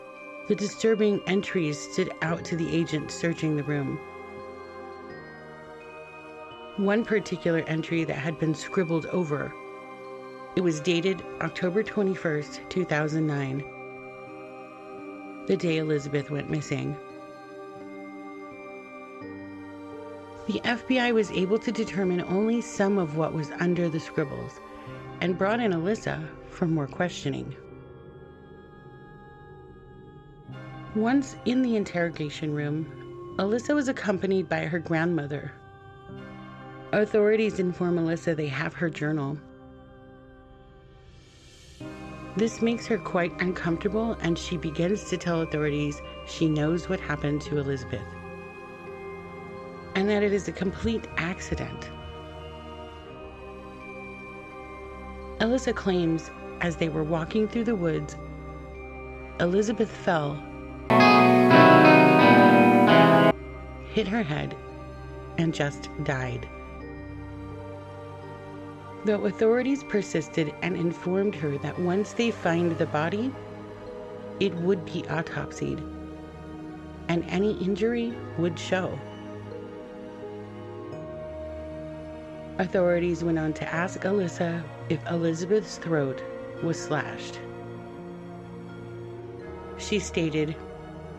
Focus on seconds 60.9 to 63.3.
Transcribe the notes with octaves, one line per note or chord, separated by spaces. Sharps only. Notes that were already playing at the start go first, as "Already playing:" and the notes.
Already playing: B2 F#3 A3
G#4
C3 D#3 F#3 A3 E4
D#4
A#2 G3 B3
C3 E3 G#3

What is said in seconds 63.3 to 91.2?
hit her head, and just died. Though authorities persisted and informed her that once they find the body, it would be autopsied, and any injury would show. Authorities went on to ask Alyssa if Elizabeth's throat was slashed. She stated,